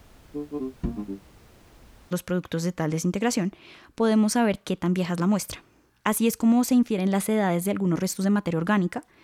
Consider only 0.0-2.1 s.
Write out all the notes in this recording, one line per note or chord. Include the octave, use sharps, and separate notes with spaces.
D3
D3
C3
A#2 A#3
G#2
G2